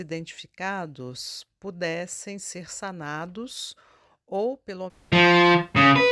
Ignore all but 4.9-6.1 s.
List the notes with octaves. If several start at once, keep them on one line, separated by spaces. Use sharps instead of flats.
F3
C#3
B4